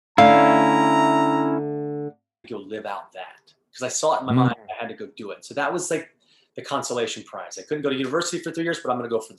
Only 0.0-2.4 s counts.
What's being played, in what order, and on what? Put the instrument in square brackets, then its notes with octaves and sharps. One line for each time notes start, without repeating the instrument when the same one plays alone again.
[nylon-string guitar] D3 A3 [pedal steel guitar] C#4 E4 [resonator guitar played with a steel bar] F5 [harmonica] A#5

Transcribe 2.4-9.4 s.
go live out that because I saw it in my mm. mind. I had to go do it. So that was like the consolation prize. I couldn't go to university for three years, but I'm going to go for the